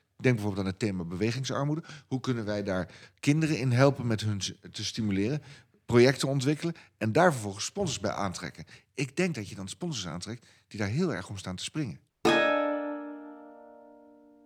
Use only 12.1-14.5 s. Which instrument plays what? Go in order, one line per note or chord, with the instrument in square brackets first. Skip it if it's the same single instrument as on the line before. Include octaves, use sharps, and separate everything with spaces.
[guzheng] A#3 D4 [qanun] A4 D#5 G#5